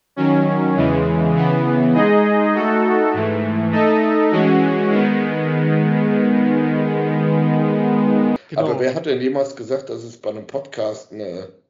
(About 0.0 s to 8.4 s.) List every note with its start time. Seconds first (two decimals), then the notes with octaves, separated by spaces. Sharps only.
0.16 D#3 F#3 C#4
0.76 E2 C#3 E3 G#3
1.35 C#3 E3 B3
1.94 G#3 D#4 G#4 D#5
2.54 A3 D#4 F#4 A4
3.14 G#2 E3 A3
3.72 A3 D#4 A4 D#5
4.31 E3 G#3 C#4 F#4
4.91 D#3 G#3 B3